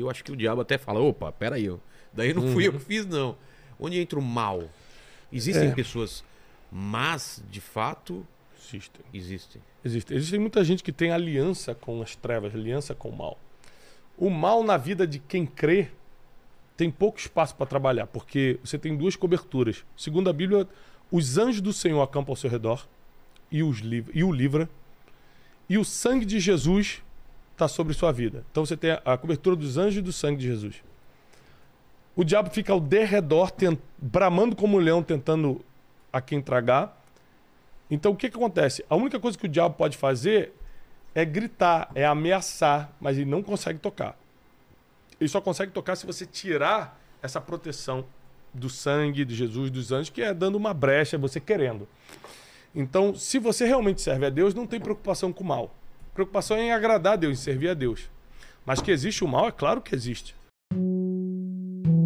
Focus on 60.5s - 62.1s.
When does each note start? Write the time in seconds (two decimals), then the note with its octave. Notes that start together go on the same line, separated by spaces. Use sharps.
60.71 F#3
61.85 E3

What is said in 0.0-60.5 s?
Eu acho que o diabo até fala, opa, peraí, daí não fui eu que fiz, não. Onde entra o mal? Existem É. pessoas más, de fato, Existem. existem. Existe. Existe muita gente que tem aliança com as trevas, aliança com o mal. O mal na vida de quem crê tem pouco espaço para trabalhar, porque você tem duas coberturas. Segundo a Bíblia, os anjos do Senhor acampam ao seu redor e, os liv e o livra, e o sangue de Jesus está sobre sua vida. Então você tem a, cobertura dos anjos e do sangue de Jesus. O diabo fica ao derredor, bramando como um leão, tentando a quem tragar. Então o que, que acontece? A única coisa que o diabo pode fazer é gritar, é ameaçar, mas ele não consegue tocar. ele só consegue tocar se você tirar essa proteção do sangue de Jesus, dos anjos, que é dando uma brecha, você querendo. Então, se você realmente serve a Deus, não tem preocupação com o mal. Preocupação é em agradar a Deus, em servir a Deus. Mas que existe o mal, é claro que existe.